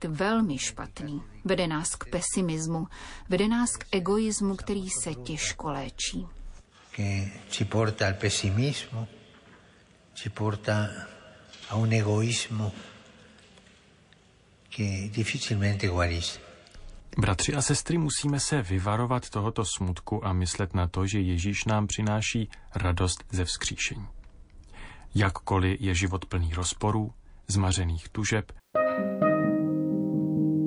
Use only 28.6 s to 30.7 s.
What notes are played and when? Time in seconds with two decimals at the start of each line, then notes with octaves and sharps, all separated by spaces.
28.74 C4 D#5
28.97 G3
29.21 D#3 D#5
29.44 D#3
29.67 C4
29.91 G3
30.14 D#3
30.37 D#3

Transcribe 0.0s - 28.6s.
velmi špatný. Vede nás k pesimismu, vede nás k egoismu, který se těžko léčí. ci porta al pesimismo, ci porta a un egoismo che difficilmente guarisce. Bratři a sestry, musíme se vyvarovat tohoto smutku a myslet na to, že Ježíš nám přináší radost ze vzkříšení. Jakkoliv je život plný rozporů, zmařených tužeb,